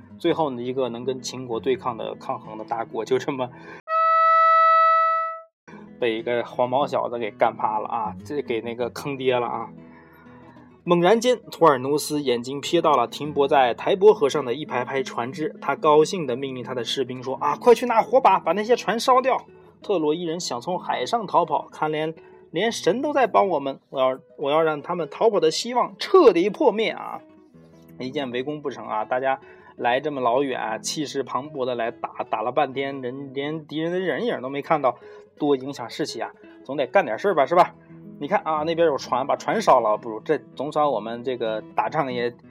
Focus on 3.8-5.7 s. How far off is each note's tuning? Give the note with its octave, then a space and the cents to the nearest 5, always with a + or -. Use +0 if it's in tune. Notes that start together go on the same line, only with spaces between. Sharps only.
E5 -20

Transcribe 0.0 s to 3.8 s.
最后呢，一个能跟秦国对抗的抗衡的大国，就这么